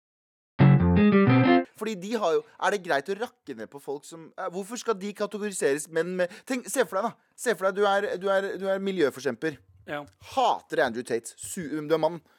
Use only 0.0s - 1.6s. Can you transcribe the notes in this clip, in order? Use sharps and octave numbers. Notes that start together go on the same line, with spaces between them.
C#3 F#3 E4
F2
G#3
G3
B2 C4
C4 D4 F4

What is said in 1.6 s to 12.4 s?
Fordi de har jo Er det greit å rakke ned på folk som eh, Hvorfor skal de kategoriseres menn med Tenk, Se for deg, da. Se for deg du er, du er, du er miljøforkjemper Ja. hater Andrew Tate. Su du er mann.